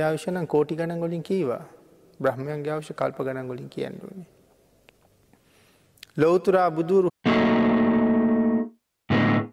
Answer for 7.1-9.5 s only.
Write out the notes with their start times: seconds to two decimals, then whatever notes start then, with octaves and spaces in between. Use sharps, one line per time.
7.26 A3 A#3 D#4 F#4 G#4
9.10 A2 D3 G#3 B3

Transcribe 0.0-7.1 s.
ආවශ්‍යන කෝටි ගණන් ගොලින් කීවා බ්‍රහ්මයන්ගේ අවශ්‍ය කල්ප ගණන් ගොලින් කියන්න ඕනේ. ලෝතුරා බුදුරු